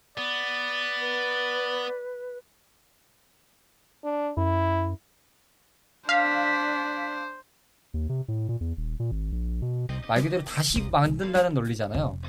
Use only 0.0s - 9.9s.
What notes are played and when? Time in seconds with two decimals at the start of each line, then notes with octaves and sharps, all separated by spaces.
0.18 B3 D5
1.00 B4
4.04 D4
4.37 F#2 E4
6.09 D4 C5 F5 B6
7.94 D#2
8.09 C3
8.28 A2
8.49 A#2
8.61 E2
8.77 D#1
9.00 A#2
9.11 G#1
9.32 A#1
9.62 B2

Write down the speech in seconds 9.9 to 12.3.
말 그대로 다시 만든다는 논리잖아요.